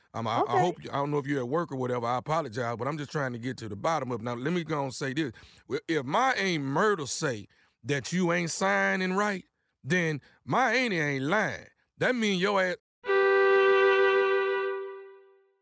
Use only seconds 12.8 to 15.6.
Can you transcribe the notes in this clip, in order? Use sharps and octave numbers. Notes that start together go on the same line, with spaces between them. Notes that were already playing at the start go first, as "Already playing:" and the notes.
G4 B4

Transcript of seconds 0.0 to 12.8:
Um, I, Okay. I hope I don't know if you're at work or whatever. I apologize, but I'm just trying to get to the bottom of it. Now, let me go and say this: if my ain't Myrtle say that you ain't signing right, then my auntie ain't lying. That mean your ass.